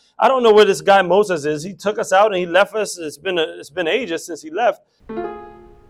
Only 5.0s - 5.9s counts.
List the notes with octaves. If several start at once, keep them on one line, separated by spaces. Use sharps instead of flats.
A3
F4
G#4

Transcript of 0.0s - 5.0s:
I don't know where this guy Moses is. He took us out and he left us. It's been, a, it's been ages since he left.